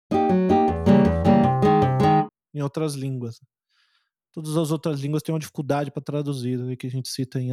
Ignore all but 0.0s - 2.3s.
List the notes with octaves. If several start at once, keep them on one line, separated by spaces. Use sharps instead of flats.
A#3 D#4 G4
F#3
A#3 D#4 G4
E2
C#3 E3 G3 A#3
E2
C#3 E3 G3 A#3
C3
D#3 G#3
C3
D#3 G#3